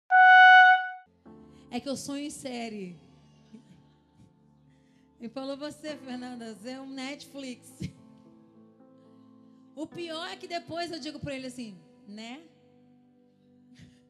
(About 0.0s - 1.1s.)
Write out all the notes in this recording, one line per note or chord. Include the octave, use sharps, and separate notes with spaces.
F#5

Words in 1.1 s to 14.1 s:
É que eu sonho em série. Ele falou você, Fernanda, é um Netflix. O pior é que depois eu digo para ele assim, né?